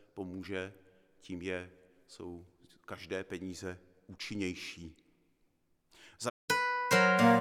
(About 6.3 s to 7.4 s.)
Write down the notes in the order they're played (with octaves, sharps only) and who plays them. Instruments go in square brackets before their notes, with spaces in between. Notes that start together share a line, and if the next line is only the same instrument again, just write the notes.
[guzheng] B4
F#3 A#4 C5
[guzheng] A#2 [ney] A#3